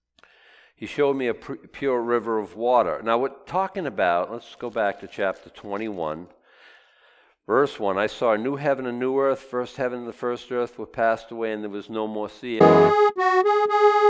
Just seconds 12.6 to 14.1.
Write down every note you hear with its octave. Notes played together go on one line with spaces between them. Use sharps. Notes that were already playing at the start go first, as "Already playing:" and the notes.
Already playing: F#2 E3 G#3 B3 G#4
F#4
G#4
G#4